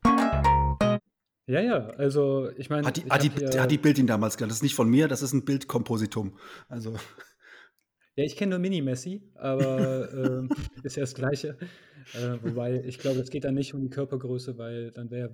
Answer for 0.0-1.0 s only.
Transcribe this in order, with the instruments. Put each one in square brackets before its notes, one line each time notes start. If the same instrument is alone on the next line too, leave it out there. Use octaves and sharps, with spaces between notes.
[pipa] D3 C#6 [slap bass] A#3 C#4
[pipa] G3 G#3 E5
[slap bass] C#2
[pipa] A#4 C5
[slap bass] B2 G#3 [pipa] D#5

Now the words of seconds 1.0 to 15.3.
Ja, ja, also ich meine. Hat die, hat, die, hat die Bild ihn damals genannt. Das ist nicht von mir, das ist ein Bildkompositum. Also. Ja, ich kenne nur Mini-Messi, aber äh, ist ja das Gleiche. Äh, wobei, ich glaube, es geht dann nicht um die Körpergröße, weil dann wäre ja